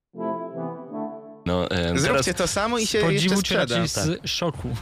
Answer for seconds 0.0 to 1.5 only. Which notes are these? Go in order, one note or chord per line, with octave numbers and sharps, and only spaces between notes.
C3 F3 A3 E4
C3 E3 B3
D3 A3 E4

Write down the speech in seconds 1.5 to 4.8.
No, e, Zróbcie to samo i się Z jeszcze podziwu czy sprzeda. z szoku.